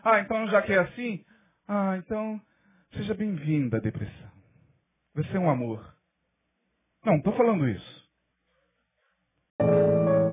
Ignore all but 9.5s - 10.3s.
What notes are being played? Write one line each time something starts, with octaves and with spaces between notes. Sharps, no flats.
A2 E3 G#3 D5
C#5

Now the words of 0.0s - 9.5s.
Ah, então já que é assim, ah, então seja bem-vinda, depressão. Você é um amor. Não, estou falando isso.